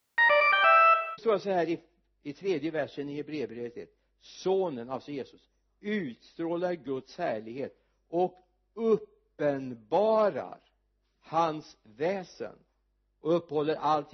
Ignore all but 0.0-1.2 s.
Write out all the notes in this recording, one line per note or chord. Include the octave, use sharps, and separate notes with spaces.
A#5
D5
D6
G5
E5